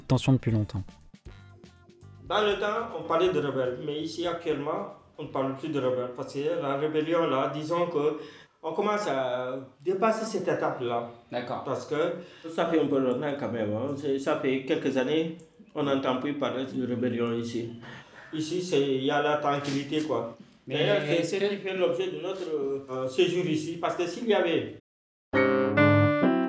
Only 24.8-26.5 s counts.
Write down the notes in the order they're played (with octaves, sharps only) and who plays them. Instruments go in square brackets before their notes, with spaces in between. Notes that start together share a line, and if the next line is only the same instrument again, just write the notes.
[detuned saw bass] G#2 [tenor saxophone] C3 [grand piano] C#4 A#6 C#7
[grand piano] D3 [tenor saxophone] D4
[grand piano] F#3 C4 E4